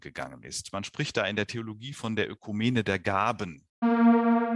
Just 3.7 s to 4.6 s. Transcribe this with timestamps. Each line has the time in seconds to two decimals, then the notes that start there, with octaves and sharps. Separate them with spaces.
3.82 A#3
4.24 A#3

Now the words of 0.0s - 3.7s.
gegangen ist. Man spricht da in der Theologie von der Ökumene der Gaben,